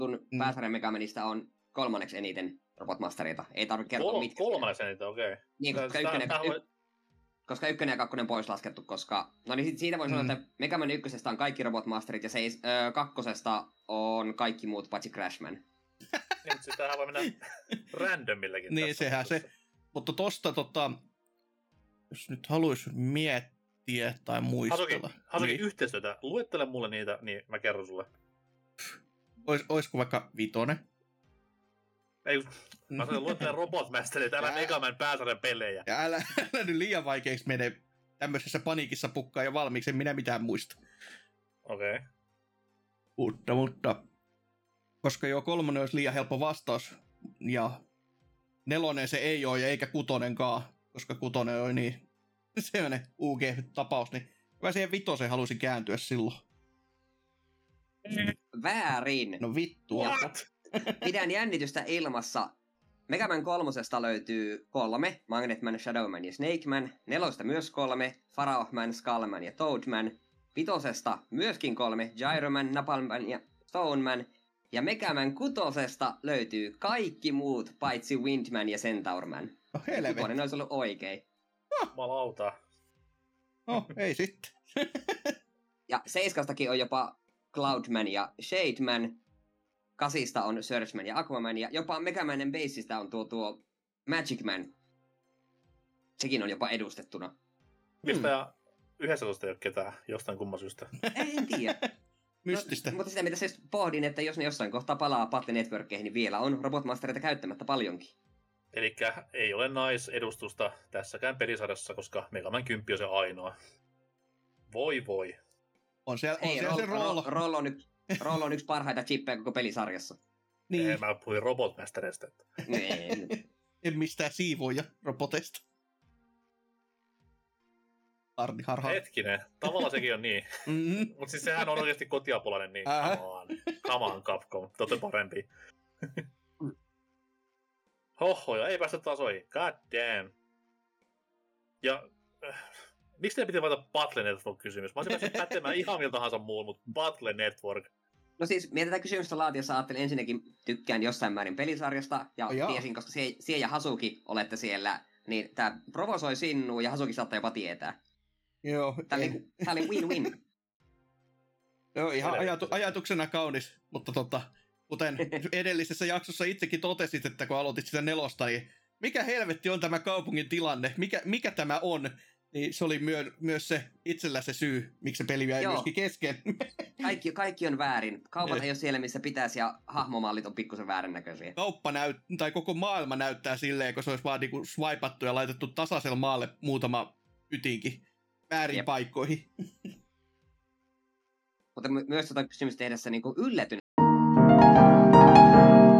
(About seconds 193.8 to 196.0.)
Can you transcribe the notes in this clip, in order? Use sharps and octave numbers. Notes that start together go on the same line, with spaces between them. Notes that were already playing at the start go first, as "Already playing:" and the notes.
D#3 A#3 A#5
C3 D#3 G3 A#3
F5
A#5
G#5
C3 D#3 G3 A#3 G5
C3 D#3 G3 A#3 A#5
G#5
G5
G#5
C3 D#3 G3 A#3